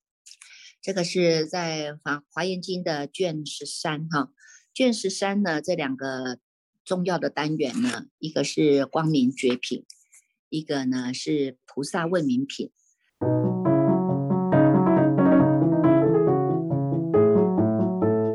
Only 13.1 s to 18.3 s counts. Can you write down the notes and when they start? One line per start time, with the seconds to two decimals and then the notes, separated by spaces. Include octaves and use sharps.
13.21 B2 D#4
13.43 F#3
13.65 C#3 E4
13.88 F#3
14.08 C#3
14.30 F#3
14.52 C#3 D#4
14.74 F#3
14.86 E4
14.96 C#3 D#4
15.17 F#3 C#4
15.25 D#4
15.31 C#4
15.39 C#3 D#4
15.61 E3
15.72 D#4
15.84 C#3 E4
16.01 E3 A4
16.14 G#4
16.27 C#3 F#4
16.49 E3
16.70 C#3
16.92 E3
17.14 A2 G#4
17.35 F#3
17.58 A2
17.79 F#3
18.02 A2 A4